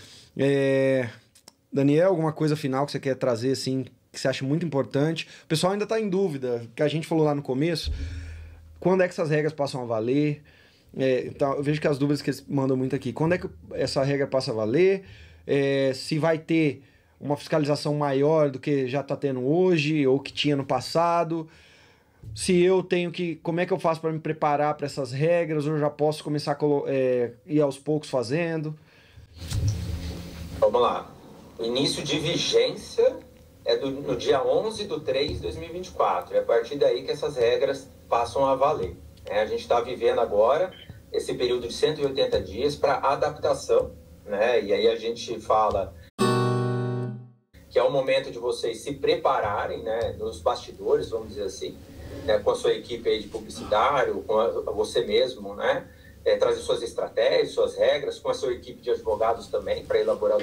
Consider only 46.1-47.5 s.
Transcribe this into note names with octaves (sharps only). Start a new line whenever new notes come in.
B2 G3 D#4 F#4 A4 A#4